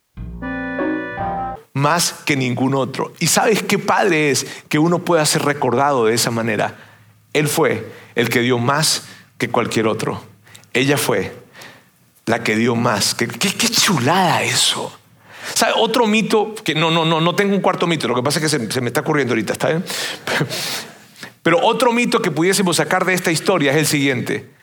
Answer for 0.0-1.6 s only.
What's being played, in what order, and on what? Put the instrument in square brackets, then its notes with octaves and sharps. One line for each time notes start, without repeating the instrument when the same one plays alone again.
[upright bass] A#1
[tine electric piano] C4 [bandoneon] B4 D5
[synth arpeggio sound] D#4 F#4 C#5
[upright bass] A#1 [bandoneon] F3 G3 B3 [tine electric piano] D#5 G5
[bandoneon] A#2 C4